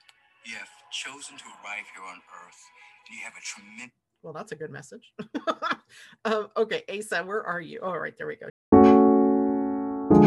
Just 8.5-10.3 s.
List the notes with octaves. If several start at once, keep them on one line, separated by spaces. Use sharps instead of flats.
A3 C#4 F#4
D3 F3 G#3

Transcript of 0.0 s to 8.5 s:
You have chosen to arrive here on Earth, and you have a tremendous. Well, that's a good message. um, okay, Asa, where are you? All right, there we go.